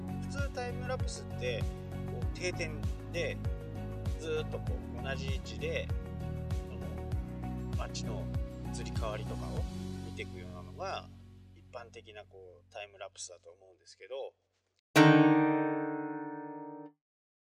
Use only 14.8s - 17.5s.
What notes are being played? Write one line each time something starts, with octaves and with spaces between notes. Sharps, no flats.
D3 D#3 D#4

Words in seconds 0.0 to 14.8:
普通タイムラプスってこう定点でずっとこう同じ位置でこの街の移り変わりとかを見ていくようなのが一般的なこうタイムラプスだと思うんですけど